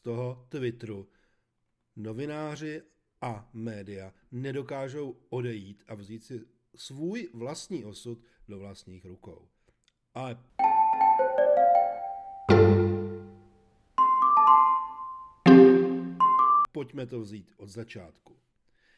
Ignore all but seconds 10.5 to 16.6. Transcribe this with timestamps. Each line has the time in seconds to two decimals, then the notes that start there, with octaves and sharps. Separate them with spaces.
10.59 G5
10.64 A5
10.93 A5
11.01 G5
11.19 C5
11.38 D5
11.57 F5
11.75 G5
12.49 G2 G3 F4 A4
13.98 C6
14.22 D6
14.37 A5
14.47 C6
15.46 F3 C4 G4
16.20 C6
16.39 D6